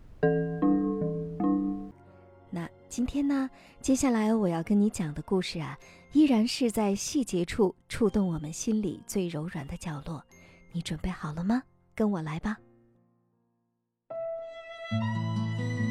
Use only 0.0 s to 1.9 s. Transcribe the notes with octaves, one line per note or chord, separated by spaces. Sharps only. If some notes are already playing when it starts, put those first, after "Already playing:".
E3 A4
G3 D4
E3
G3 D4